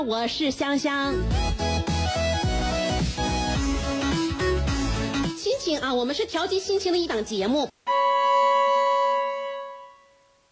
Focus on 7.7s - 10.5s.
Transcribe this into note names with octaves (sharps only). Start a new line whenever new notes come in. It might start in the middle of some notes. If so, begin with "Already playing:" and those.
C#5 B5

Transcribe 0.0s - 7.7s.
我是香香。情啊，我们是调节心情的一档节目。